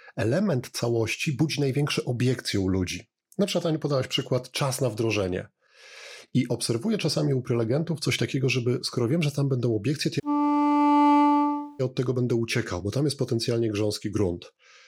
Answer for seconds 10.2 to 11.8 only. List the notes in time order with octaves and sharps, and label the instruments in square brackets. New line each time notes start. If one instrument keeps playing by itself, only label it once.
[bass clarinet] D4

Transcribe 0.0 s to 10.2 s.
element całości budzi największe obiekcje u ludzi. Na przykład Aniu podałaś przykład czas na wdrożenie. I obserwuję czasami u prelegentów coś takiego, żeby skoro wiem, że tam będą obiekcje, to